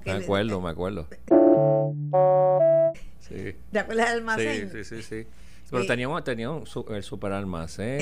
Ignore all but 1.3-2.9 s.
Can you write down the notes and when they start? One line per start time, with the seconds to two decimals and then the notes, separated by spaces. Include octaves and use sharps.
1.31 A2 D4 E4 F4
1.57 D3
2.14 F#3
2.59 E4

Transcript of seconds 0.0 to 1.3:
Que me acuerdo, me acuerdo.